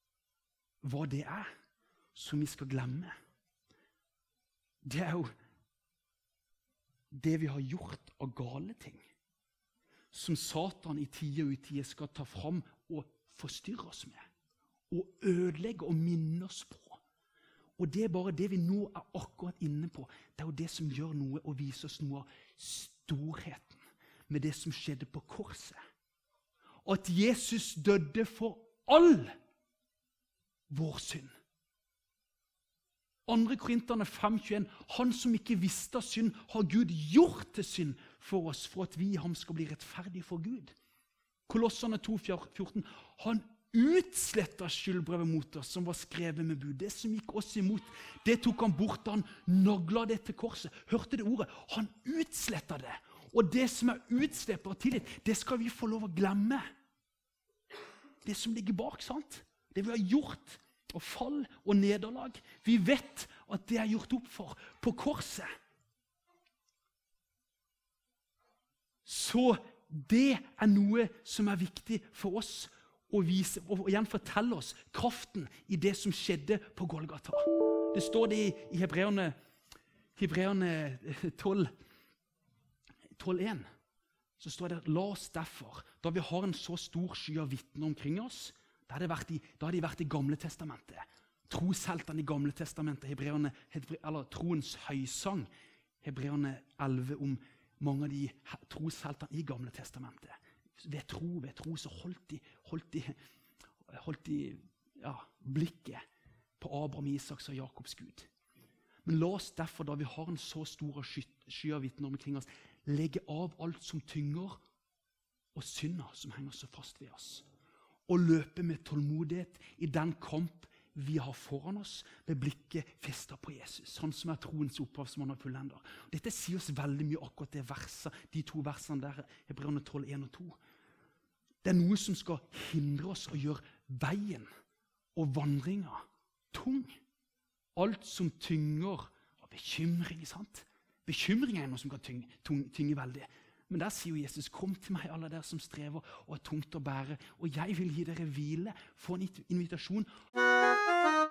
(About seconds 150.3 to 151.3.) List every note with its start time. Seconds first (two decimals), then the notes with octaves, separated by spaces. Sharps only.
150.36 B3 F#4 F#5
150.62 G#4 G#5
150.87 F4 F5
151.04 D#4 D#5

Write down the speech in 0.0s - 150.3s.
hva det er som vi skal glemme. Det er jo det vi har gjort av gale ting. Som Satan i tide og utide skal ta fram og forstyrre oss med. Og ødelegge og minne oss på. Og det er bare det vi nå er akkurat inne på. Det er jo det som gjør noe og viser oss noe av storheten med det som skjedde på korset at Jesus døde for all vår synd. 2. Korinterne 5,21.: Han som ikke visste av synd, har Gud gjort til synd for oss, for at vi i ham skal bli rettferdige for Gud. Kolossene 2,14.: Han utsletta skyldbrevet mot oss, som var skrevet med bud. Det som gikk oss imot, det tok han bort da han nagla det til korset. Hørte det ordet? Han utsletta det. Og det som er utslipp av tillit, det skal vi få lov å glemme. Det som ligger bak. sant? Det vi har gjort, og fall og nederlag. Vi vet at det er gjort opp for på korset. Så det er noe som er viktig for oss å vise, og igjen fortelle oss kraften i det som skjedde på Golgata. Det står det i, i Hebreerne 12. 12.1 så står det la oss derfor, da vi har en så stor sky av vitner omkring oss Da har de vært i, de vært i Gamle testamentet. Trosheltene i Gamle testamentet, hebreerne, eller troens høysang, hebreerne 11, om mange av de trosheltene i Gamle testamentet. Ved tro, ved tro så holdt de, holdt de, holdt de ja, blikket på Abraham, Isaks og Jakobs Gud. Men la oss derfor, da vi har en så stor sky av vitner omkring oss, legge av alt som tynger, og synda som henger så fast ved oss. Og løpe med tålmodighet i den kamp vi har foran oss, med blikket festa på Jesus, han som er troens opphavsmann og fullender. Dette sier oss veldig mye, akkurat det verset, de to versene der, Hebreane 12, 1 og 2. Det er noe som skal hindre oss å gjøre veien og vandringa tung. Alt som tynger av bekymring. sant? Bekymring er noe som kan tynge, tynge veldig. Men der sier jo Jesus, 'Kom til meg, alle dere som strever og er tungt å bære.' 'Og jeg vil gi dere hvile.' Få en invitasjon